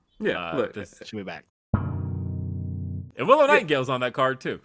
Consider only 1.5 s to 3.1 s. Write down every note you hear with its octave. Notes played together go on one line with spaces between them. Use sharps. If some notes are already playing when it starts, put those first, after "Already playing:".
F#2 B2 D3 D#3